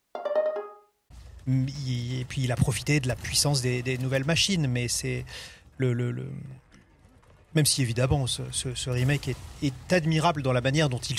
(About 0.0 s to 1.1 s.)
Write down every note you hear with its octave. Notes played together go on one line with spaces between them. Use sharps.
F5
D5
D#5
D#5
G#4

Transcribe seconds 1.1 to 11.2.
Il- Et puis il a profité de la puissance des, des nouvelles machines, mais c'est le, le- le- même si évidemment ce, ce- ce remake est, est admirable dans la manière dont il